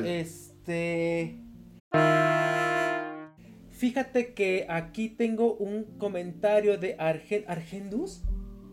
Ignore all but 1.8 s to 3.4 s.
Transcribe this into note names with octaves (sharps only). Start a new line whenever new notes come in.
D#3 E4 F4 E5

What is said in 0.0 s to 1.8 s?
este,